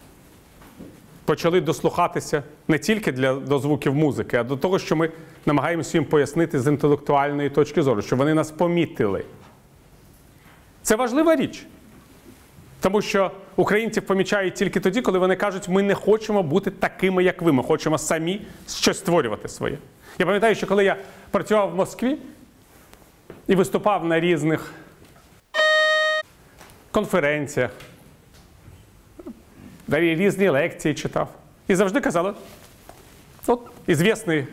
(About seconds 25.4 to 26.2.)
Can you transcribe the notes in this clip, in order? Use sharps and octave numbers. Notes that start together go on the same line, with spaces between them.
D#5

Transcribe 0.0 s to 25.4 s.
почали дослухатися не тільки для, до звуків музики, а до того, що ми намагаємося їм пояснити з інтелектуальної точки зору, щоб вони нас помітили. Це важлива річ. Тому що українців помічають тільки тоді, коли вони кажуть, ми не хочемо бути такими, як ви. Ми хочемо самі щось створювати своє. Я пам'ятаю, що коли я працював в Москві і виступав на різних